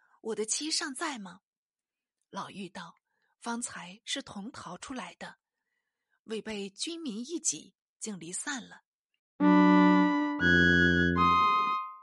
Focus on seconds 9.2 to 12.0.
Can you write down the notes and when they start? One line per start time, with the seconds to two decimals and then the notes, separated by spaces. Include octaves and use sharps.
9.41 F#3 D4 B5
10.41 F2 F#6 G#6
11.17 C6 D#6